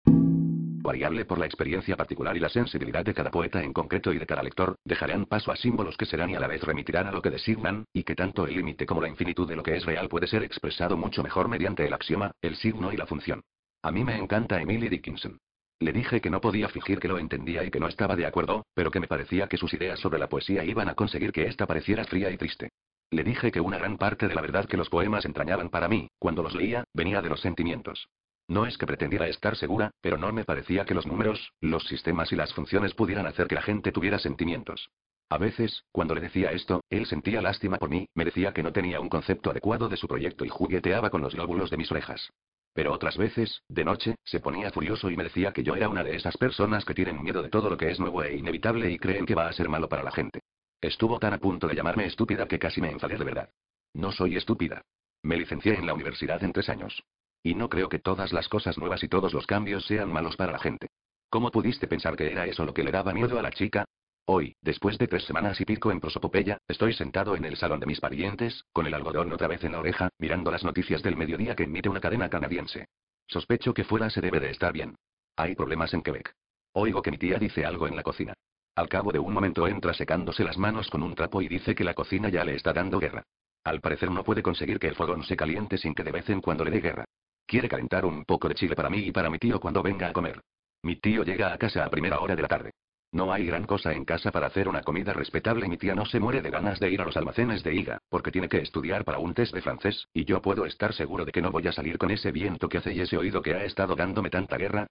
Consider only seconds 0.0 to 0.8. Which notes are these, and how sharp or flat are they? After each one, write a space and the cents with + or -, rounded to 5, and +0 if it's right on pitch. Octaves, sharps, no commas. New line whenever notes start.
E3 +0 A#3 +0 C#4 -40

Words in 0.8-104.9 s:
variable por la experiencia particular y la sensibilidad de cada poeta en concreto y de cada lector, dejarán paso a símbolos que serán y a la vez remitirán a lo que designan, y que tanto el límite como la infinitud de lo que es real puede ser expresado mucho mejor mediante el axioma, el signo y la función. A mí me encanta Emily Dickinson. Le dije que no podía fingir que lo entendía y que no estaba de acuerdo, pero que me parecía que sus ideas sobre la poesía iban a conseguir que ésta pareciera fría y triste. Le dije que una gran parte de la verdad que los poemas entrañaban para mí, cuando los leía, venía de los sentimientos. No es que pretendiera estar segura, pero no me parecía que los números, los sistemas y las funciones pudieran hacer que la gente tuviera sentimientos. A veces, cuando le decía esto, él sentía lástima por mí, me decía que no tenía un concepto adecuado de su proyecto y jugueteaba con los lóbulos de mis orejas. Pero otras veces, de noche, se ponía furioso y me decía que yo era una de esas personas que tienen miedo de todo lo que es nuevo e inevitable y creen que va a ser malo para la gente. Estuvo tan a punto de llamarme estúpida que casi me enfadé de verdad. No soy estúpida. Me licencié en la universidad en tres años. Y no creo que todas las cosas nuevas y todos los cambios sean malos para la gente. ¿Cómo pudiste pensar que era eso lo que le daba miedo a la chica? Hoy, después de tres semanas y pico en prosopopeya, estoy sentado en el salón de mis parientes, con el algodón otra vez en la oreja, mirando las noticias del mediodía que emite una cadena canadiense. Sospecho que fuera se debe de estar bien. Hay problemas en Quebec. Oigo que mi tía dice algo en la cocina. Al cabo de un momento entra secándose las manos con un trapo y dice que la cocina ya le está dando guerra. Al parecer no puede conseguir que el fogón se caliente sin que de vez en cuando le dé guerra. Quiere calentar un poco de chile para mí y para mi tío cuando venga a comer. Mi tío llega a casa a primera hora de la tarde. No hay gran cosa en casa para hacer una comida respetable y mi tía no se muere de ganas de ir a los almacenes de Iga, porque tiene que estudiar para un test de francés, y yo puedo estar seguro de que no voy a salir con ese viento que hace y ese oído que ha estado dándome tanta guerra,